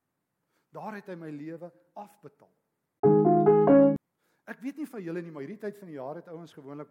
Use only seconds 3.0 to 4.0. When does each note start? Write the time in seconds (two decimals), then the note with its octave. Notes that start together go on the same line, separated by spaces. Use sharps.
3.03 D#3 G#3 G#4
3.25 F4
3.46 G#4
3.67 C#4 C#5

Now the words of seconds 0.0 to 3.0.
Daar het hy my lewe afbetaal.